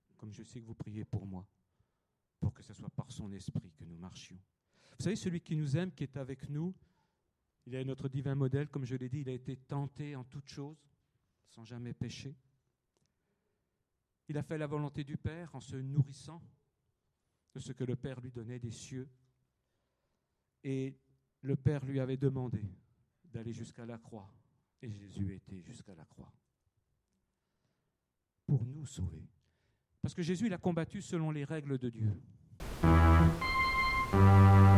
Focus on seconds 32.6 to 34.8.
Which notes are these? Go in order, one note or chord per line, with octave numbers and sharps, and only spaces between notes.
E2
C6
G2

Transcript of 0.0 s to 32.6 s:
comme je sais que vous priez pour moi, pour que ce soit par son esprit que nous marchions. Vous savez, celui qui nous aime, qui est avec nous, il est notre divin modèle, comme je l'ai dit, il a été tenté en toutes choses, sans jamais pécher. Il a fait la volonté du Père en se nourrissant de ce que le Père lui donnait des cieux. Et le Père lui avait demandé d'aller jusqu'à la croix. Et Jésus était jusqu'à la croix pour nous sauver. Parce que Jésus, il a combattu selon les règles de Dieu,